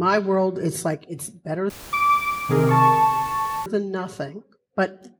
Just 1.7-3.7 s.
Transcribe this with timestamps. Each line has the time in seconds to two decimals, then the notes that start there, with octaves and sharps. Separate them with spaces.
1.93 D6 D7
2.49 C3 D#3 G#4 A#4
2.68 A5 C#6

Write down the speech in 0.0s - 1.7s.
my world, it's like it's better